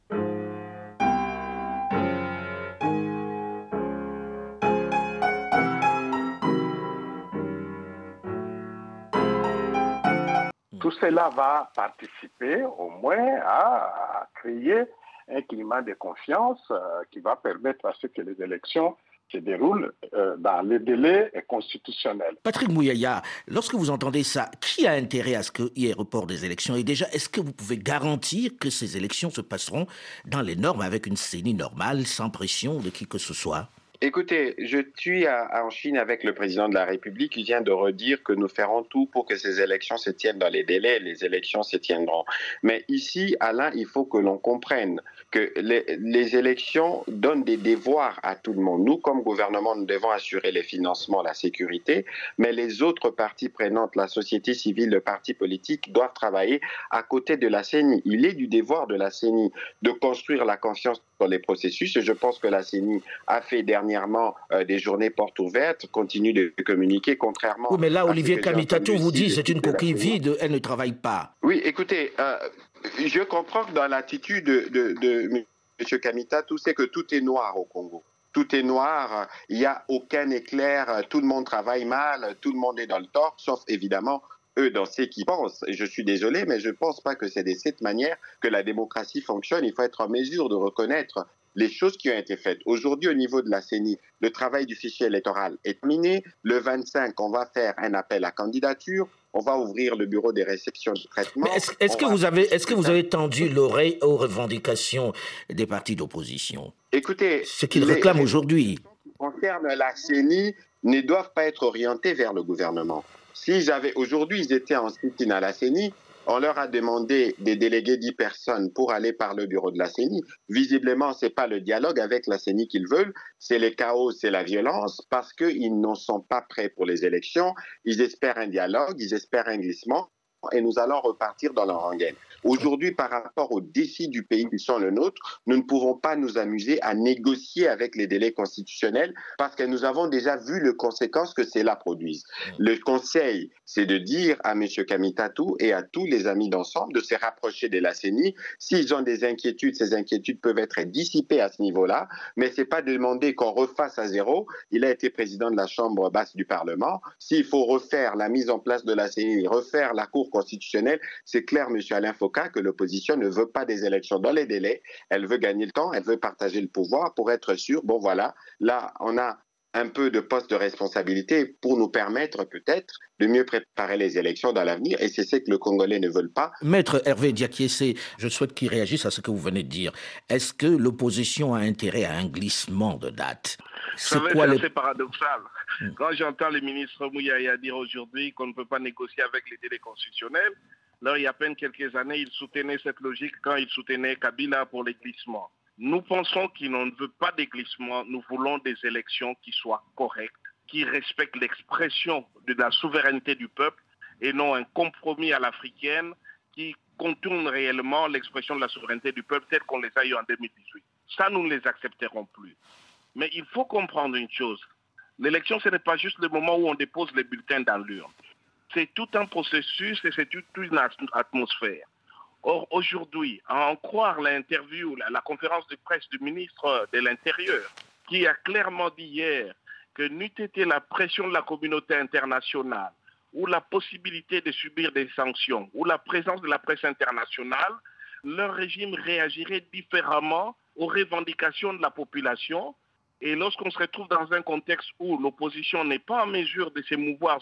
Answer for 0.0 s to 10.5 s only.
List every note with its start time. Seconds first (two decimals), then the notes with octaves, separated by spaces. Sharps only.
0.10 G#2 F3 G#3
1.00 C2 B2 G3 G5
1.91 F#2 C#3 F3
2.80 G#2 D#3 G#3 G#5
3.71 C#2 C#3 F3 G#3
4.62 C#2 C#3 F3 G#3 G#5
4.92 G#5
5.22 F#5
5.52 F2 C3 E3 F#5
5.82 G#5
6.12 A#5
6.42 F2 C3 D#3 F#3 B5
7.32 F#2 D#3 G3
8.23 A2 F#3
9.13 C2 C3 F3 G#3 B5
9.44 A#5
9.74 G5
10.04 F2 D3 F3 F#5
10.27 G5
10.35 F#5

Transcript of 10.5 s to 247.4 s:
Hmm. Tout cela va participer au moins à créer un climat de confiance euh, qui va permettre à ce que les élections se déroulent euh, dans les délais constitutionnels. Patrick Mouyaya, lorsque vous entendez ça, qui a intérêt à ce qu'il y ait report des élections Et déjà, est-ce que vous pouvez garantir que ces élections se passeront dans les normes, avec une CENI normale, sans pression de qui que ce soit? Écoutez, je suis en Chine avec le président de la République qui vient de redire que nous ferons tout pour que ces élections se tiennent dans les délais. Les élections se tiendront. Mais ici, Alain, il faut que l'on comprenne que les, les, élections donnent des devoirs à tout le monde. Nous, comme gouvernement, nous devons assurer les financements, la sécurité, mais les autres parties prenantes, la société civile, le parti politique, doivent travailler à côté de la CENI. Il est du devoir de la CENI de construire la confiance dans les processus. Et je pense que la CENI a fait dernièrement dernièrement euh, des journées portes ouvertes, continue de communiquer, contrairement. Oui, mais là, Olivier Kamitato vous dit c'est une coquille vide, elle ne travaille pas. Oui, écoutez, euh, je comprends que dans l'attitude de, de, M. Kamitato, c'est que tout est noir au Congo tout est noir, il n'y a aucun éclair, tout le monde travaille mal, tout le monde est dans le tort, sauf évidemment eux dans ceux qui pensent. Et je suis désolé, mais je ne pense pas que c'est de cette manière que la démocratie fonctionne. Il faut être en mesure de reconnaître les choses qui ont été faites. Aujourd'hui, au niveau de la CENI, le travail du fichier électoral est terminé. Le 25, on va faire un appel à candidature. On va ouvrir le bureau des réceptions de traitement. Est-ce que, vous avez, est que vous avez tendu l'oreille aux revendications des partis d'opposition? Écoutez, ce qu'ils réclament aujourd'hui. Concerne la CENI, ne doivent pas être orientés vers le gouvernement. S'ils avaient aujourd'hui, ils étaient en soutien à la CENI, on leur a demandé des délégués dix personnes pour aller par le bureau de la CENI. Visiblement, c'est pas le dialogue avec la CENI qu'ils veulent, c'est les chaos, c'est la violence, parce qu'ils n'en sont pas prêts pour les élections. Ils espèrent un dialogue, ils espèrent un glissement, et nous allons repartir dans la rengaine. Aujourd'hui, par rapport aux défis du pays qui sont le nôtre, nous ne pouvons pas nous amuser à négocier avec les délais constitutionnels parce que nous avons déjà vu les conséquences que cela produise. Le conseil, c'est de dire à M. Kamitatou et à tous les amis d'ensemble de se rapprocher de la CENI. S'ils ont des inquiétudes, ces inquiétudes peuvent être dissipées à ce niveau-là, mais c'est pas de demander qu'on refasse à zéro. Il a été président de la Chambre basse du Parlement. S'il faut refaire la mise en place de la CENI, refaire la Cour constitutionnelle, c'est clair, M. Alain Foucault, que l'opposition ne veut pas des élections dans les délais, elle veut gagner le temps, elle veut partager le pouvoir pour être sûre, bon voilà, là on a un peu de poste de responsabilité pour nous permettre peut-être de mieux préparer les élections dans l'avenir. Et c'est ce que le Congolais ne veulent pas. Maître Hervé Diakiese, je souhaite qu'il réagisse à ce que vous venez de dire. Est-ce que l'opposition a intérêt à un glissement de date C'est assez paradoxal. Hmm. Quand j'entends le ministre Mouyaya dire aujourd'hui qu'on ne peut pas négocier avec les délais constitutionnels, Là, il y a à peine quelques années, il soutenait cette logique quand il soutenait Kabila pour les glissements. Nous pensons qu'il ne veut pas des glissements, nous voulons des élections qui soient correctes, qui respectent l'expression de la souveraineté du peuple et non un compromis à l'africaine qui contourne réellement l'expression de la souveraineté du peuple tel qu'on les a eu en 2018. Ça, nous ne les accepterons plus. Mais il faut comprendre une chose. L'élection, ce n'est pas juste le moment où on dépose les bulletins dans l'urne. C'est tout un processus et c'est toute une atmosphère. Or, aujourd'hui, à en croire l'interview, la, la, conférence de presse du ministre de l'Intérieur, qui a clairement dit hier que n'eût été la pression de la communauté internationale ou la possibilité de subir des sanctions ou la présence de la presse internationale, leur régime réagirait différemment aux revendications de la population. Et lorsqu'on se retrouve dans un contexte où l'opposition n'est pas en mesure de s'émouvoir